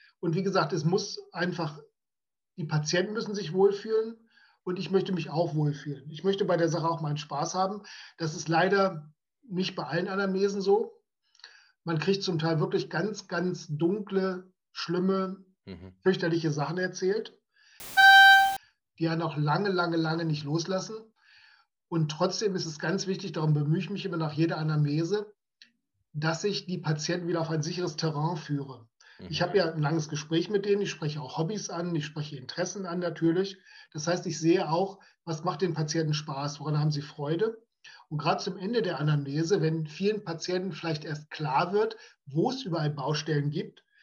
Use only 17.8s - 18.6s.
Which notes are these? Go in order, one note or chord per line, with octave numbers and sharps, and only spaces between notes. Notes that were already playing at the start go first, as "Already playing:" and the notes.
G5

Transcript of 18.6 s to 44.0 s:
die ja noch lange, lange, lange nicht loslassen. Und trotzdem ist es ganz wichtig, darum bemühe ich mich immer nach jeder Anamnese, dass ich die Patienten wieder auf ein sicheres Terrain führe. Ich habe ja ein langes Gespräch mit denen, ich spreche auch Hobbys an, ich spreche Interessen an natürlich. Das heißt, ich sehe auch, was macht den Patienten Spaß, woran haben sie Freude. Und gerade zum Ende der Anamnese, wenn vielen Patienten vielleicht erst klar wird, wo es überall Baustellen gibt,